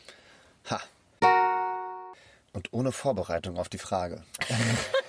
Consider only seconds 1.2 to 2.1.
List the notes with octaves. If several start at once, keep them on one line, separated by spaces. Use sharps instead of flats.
F#4 A#4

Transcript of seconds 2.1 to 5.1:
Und ohne Vorbereitung auf die Frage.